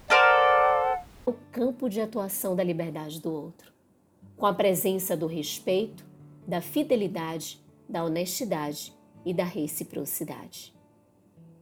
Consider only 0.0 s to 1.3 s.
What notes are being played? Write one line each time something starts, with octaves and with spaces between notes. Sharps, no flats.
A4 A#4 C5 D5 F#5